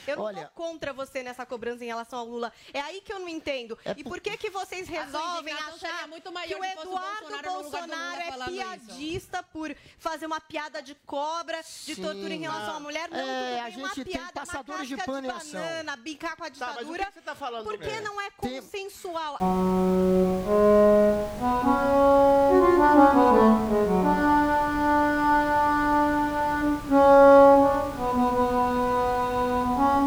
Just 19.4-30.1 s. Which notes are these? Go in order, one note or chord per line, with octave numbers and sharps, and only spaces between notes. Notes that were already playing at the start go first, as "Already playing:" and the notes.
Already playing: F#3
G#3
B3
C#4
F#4
F4
D4
C#4
B3
A3
G#3
F#3
D4
C#4
D4
B3
B3
B3
C#4